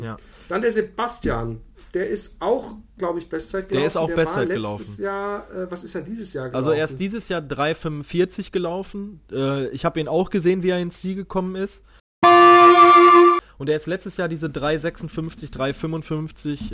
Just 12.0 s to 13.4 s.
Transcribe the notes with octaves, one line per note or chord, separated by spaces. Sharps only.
F4 D6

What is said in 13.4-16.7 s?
Und er ist letztes Jahr diese 3,56, 3,55.